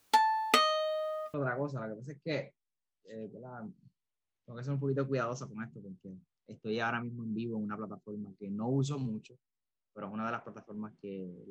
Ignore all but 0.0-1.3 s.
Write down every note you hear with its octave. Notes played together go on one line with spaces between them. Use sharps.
A5
D#5